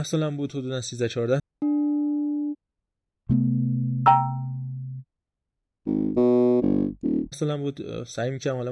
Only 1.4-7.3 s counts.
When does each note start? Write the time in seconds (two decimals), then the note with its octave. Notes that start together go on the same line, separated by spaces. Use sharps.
1.62 D4
3.29 C3 A3 B3
4.06 G5 A#5 E6
5.86 G#1
6.16 B2
6.62 G1
7.03 D#1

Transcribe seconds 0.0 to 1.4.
سالم بود حدودا 13 14